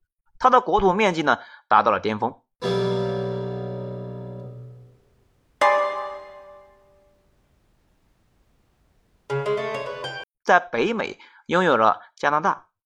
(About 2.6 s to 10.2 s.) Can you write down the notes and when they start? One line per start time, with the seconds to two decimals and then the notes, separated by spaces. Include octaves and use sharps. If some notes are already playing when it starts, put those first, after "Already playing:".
2.62 B1 B2 F#3 G3 A#3 B3
5.61 G3 G#4 D5 C6
9.30 C#3
9.46 G#3
9.57 A3
9.74 C#5
9.86 B4
10.04 G5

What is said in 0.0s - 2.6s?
它的国土面积呢达到了巅峰，